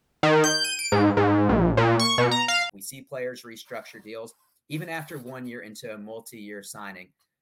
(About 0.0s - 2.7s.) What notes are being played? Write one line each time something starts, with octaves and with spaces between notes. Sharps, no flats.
D#3
G6
D#7
D7
G#2
G#2
A#1
A#2
C#6
B2
A#5
F5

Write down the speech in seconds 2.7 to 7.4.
We see players restructure deals even after one year into a multi year signing.